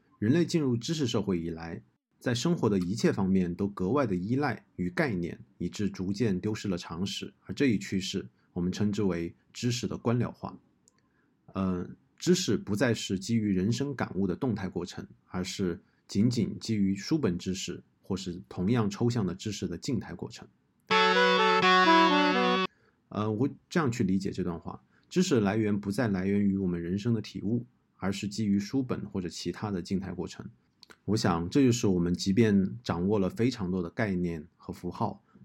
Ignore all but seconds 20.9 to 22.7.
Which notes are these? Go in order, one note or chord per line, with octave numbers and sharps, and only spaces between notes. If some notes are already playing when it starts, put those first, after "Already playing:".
F#3 A4
B4
A4
F#3 F#4
E4
D4
B3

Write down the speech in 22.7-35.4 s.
呃，我这样去理解这段话：知识来源不再来源于我们人生的体悟，而是基于书本或者其他的静态过程。我想，这就是我们即便掌握了非常多的概念和符号，